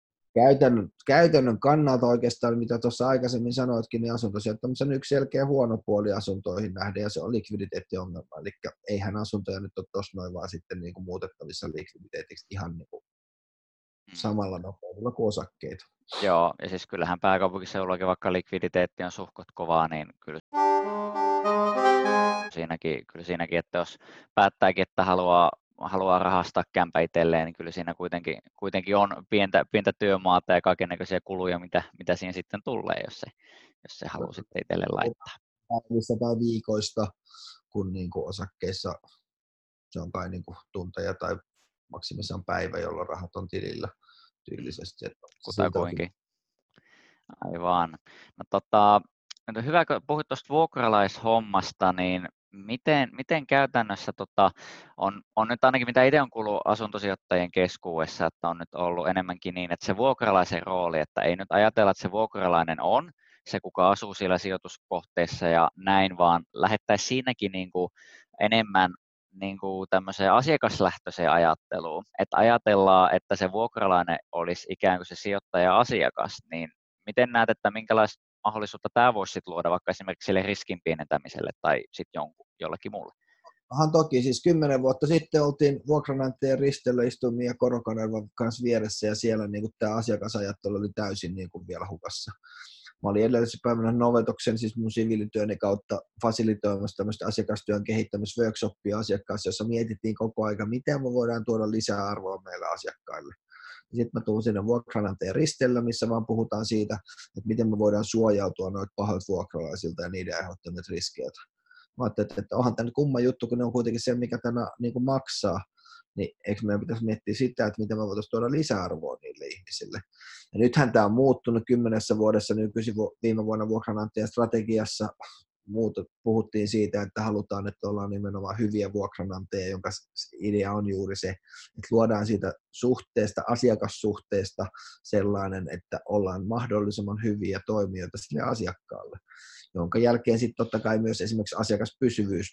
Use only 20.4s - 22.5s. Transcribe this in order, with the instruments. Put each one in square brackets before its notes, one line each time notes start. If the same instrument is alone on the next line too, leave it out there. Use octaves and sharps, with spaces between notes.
[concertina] D4 G4
G#3
D4 G4
G#3 D#5
D#5
C4 G4
G5
G#3 G#5